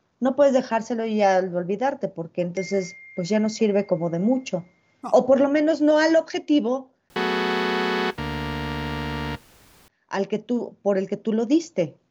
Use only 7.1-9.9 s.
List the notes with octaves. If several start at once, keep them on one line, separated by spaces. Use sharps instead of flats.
F#3 A3 B3 F#4 G#4
D2 A#3